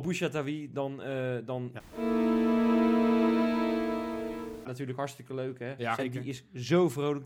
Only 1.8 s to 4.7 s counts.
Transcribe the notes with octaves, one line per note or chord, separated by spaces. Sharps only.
A#3 D#4 E4 A4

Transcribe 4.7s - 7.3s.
natuurlijk hartstikke leuk, hè? Ja, die is zo vrolijk.